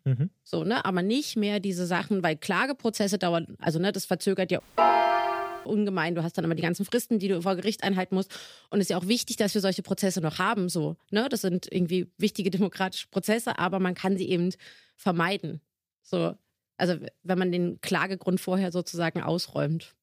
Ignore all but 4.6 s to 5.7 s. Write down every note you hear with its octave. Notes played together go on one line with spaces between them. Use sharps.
F4 G4 E5 G#5 A#5 B5 E6